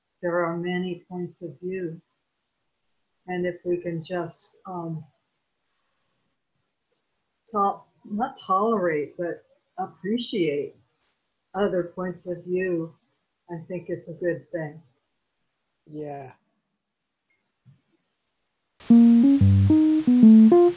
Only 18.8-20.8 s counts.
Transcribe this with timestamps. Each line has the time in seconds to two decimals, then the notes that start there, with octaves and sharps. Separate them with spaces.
18.90 A#3
19.24 C#4
19.41 G2
19.70 D#4
20.07 B3
20.23 A3
20.52 F4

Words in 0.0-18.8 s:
there are many points of view. And if we can just um, to- not tolerate, but appreciate other points of view, I think it's a good thing. Yeah.